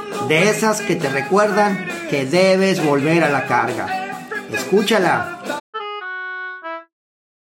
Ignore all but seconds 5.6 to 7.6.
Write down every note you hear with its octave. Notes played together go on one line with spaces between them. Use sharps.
A4
G#4
F#4
E4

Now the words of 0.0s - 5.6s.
de esas que te recuerdan que debes volver a la carga. Escúchala,